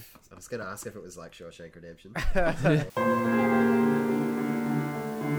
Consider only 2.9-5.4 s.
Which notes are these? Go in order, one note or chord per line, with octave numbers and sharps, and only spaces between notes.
A#2 C5
A#3
G#4
G4
A#3
D3
D3
D3
D3
A3
D3